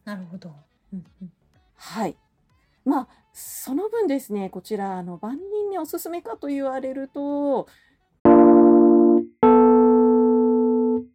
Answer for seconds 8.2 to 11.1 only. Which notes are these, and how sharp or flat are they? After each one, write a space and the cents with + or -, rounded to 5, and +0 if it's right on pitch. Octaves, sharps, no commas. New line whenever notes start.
A#3 +0 D4 +0 F4 -25
B3 +0 A4 +0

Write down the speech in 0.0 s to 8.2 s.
なるほど。うんうんはい。まあその分ですねこちらあの万人におすすめかと言われると